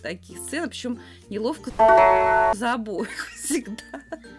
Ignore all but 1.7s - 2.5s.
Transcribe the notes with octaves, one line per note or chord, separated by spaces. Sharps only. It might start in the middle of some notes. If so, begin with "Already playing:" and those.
A3
F#4
F#3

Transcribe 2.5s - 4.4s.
за обоих всегда.